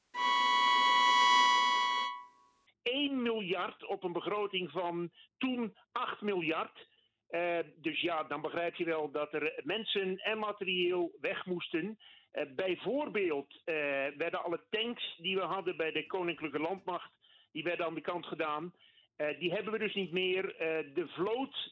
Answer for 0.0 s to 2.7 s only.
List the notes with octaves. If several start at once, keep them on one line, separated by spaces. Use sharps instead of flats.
B5 C#6